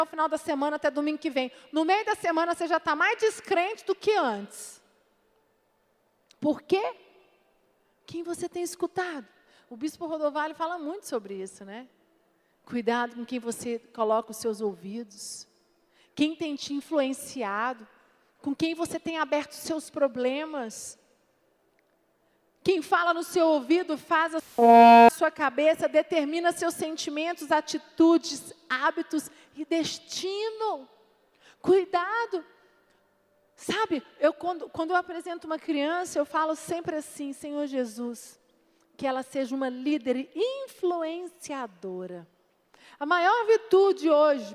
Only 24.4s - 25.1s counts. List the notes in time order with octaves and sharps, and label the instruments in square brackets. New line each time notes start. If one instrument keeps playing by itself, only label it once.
[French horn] A#3